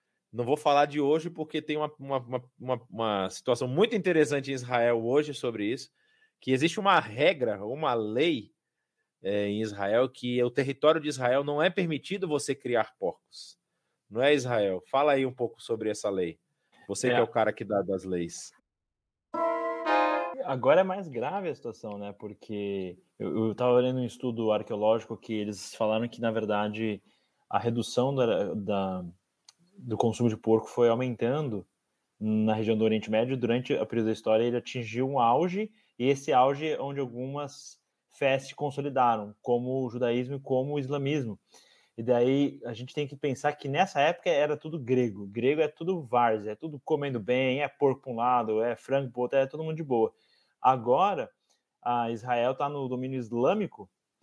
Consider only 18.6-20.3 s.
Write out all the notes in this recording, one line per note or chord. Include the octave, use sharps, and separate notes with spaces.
E4 A#4 E5 C6
D#4 F4 G#4 C5 D5 G#5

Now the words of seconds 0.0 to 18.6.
Não vou falar de hoje porque tem uma, uma, uma, uma, situação muito interessante em Israel hoje sobre isso, que existe uma regra, uma lei é, em Israel que o território de Israel não é permitido você criar porcos. Não é Israel? Fala aí um pouco sobre essa lei. Você é, que é o cara que dá das leis.